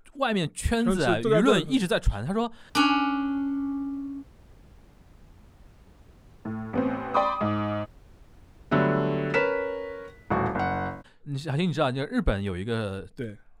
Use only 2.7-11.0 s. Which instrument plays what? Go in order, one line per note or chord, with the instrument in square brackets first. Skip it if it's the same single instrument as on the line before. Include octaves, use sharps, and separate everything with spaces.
[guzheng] C#4 D4
[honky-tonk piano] A2
A1 B3 C4
D5 G5 B5 C6 D6 D#6
G#2
[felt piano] D3 F#3 G3 A3 B3
C#4 A#4 B4 B6 E7
D#1 A1 F#4
F#1 F#5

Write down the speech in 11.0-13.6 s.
你小新你知道，就日本有一个对，